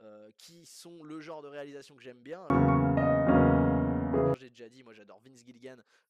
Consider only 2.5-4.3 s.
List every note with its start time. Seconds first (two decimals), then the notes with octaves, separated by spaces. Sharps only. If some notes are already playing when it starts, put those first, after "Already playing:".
Already playing: E2 C#3 F#3 A#3 C#4 C#6
2.68 C#6
2.97 D#5
3.26 E2 C#3 F#3 A#3 C#4
4.13 C#3 E3 G#4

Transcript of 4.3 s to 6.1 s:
J'ai déjà dit, moi j'adore Vince Gilligan,